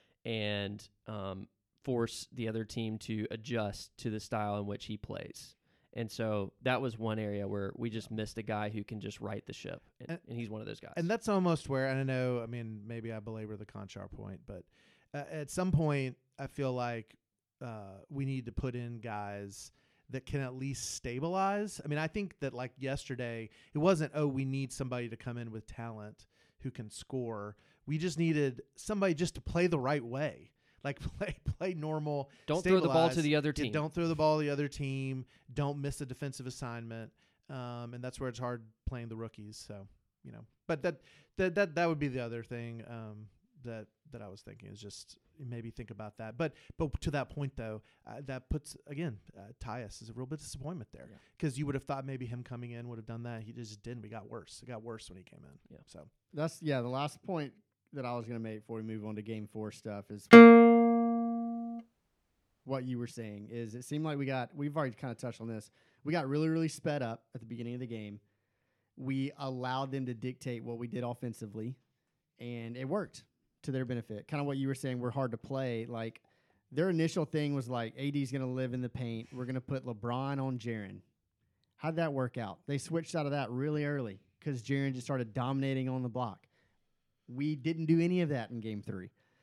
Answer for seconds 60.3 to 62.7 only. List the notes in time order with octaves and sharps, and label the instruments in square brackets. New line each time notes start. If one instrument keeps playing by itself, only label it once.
[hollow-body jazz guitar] A#3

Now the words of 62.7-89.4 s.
what you were saying. Is it seemed like we got we've already kind of touched on this. We got really really sped up at the beginning of the game. We allowed them to dictate what we did offensively, and it worked to their benefit. Kind of what you were saying. We're hard to play. Like their initial thing was like AD's going to live in the paint. We're going to put LeBron on Jaren. How'd that work out? They switched out of that really early because Jaren just started dominating on the block. We didn't do any of that in game three.